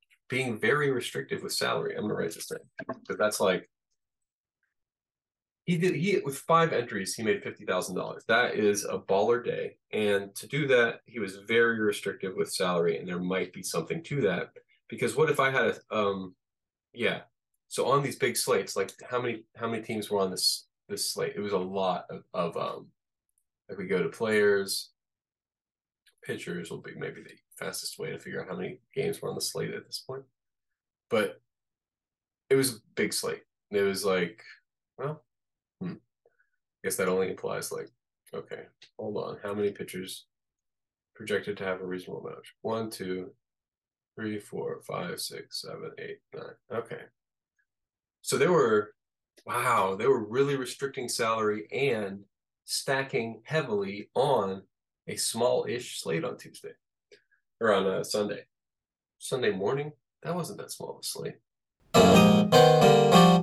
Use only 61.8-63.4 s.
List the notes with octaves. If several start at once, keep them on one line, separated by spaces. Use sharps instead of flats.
F#2 A2 C#3 A#3 D5 E5
A#1 G#2 G4 A#5 D#6
D#3 B3 C5 F#5 G5
D3 G3 A#3
F3 G3 F#4 G4 D5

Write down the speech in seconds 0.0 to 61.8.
being very restrictive with salary. I'm gonna write this down because that's like he did he with five entries he made fifty thousand dollars. That is a baller day, and to do that he was very restrictive with salary, and there might be something to that because what if I had a um yeah so on these big slates like how many how many teams were on this this slate? It was a lot of, of um like we go to players pitchers will be maybe the fastest way to figure out how many games were on the slate at this point. But it was a big slate. It was like, well, hmm. I guess that only implies like, okay, hold on. How many pitchers projected to have a reasonable amount? One, two, three, four, five, six, seven, eight, nine. Okay. So there were, wow, they were really restricting salary and stacking heavily on a small-ish slate on Tuesday or on a Sunday. Sunday morning, that wasn't that small of a slate.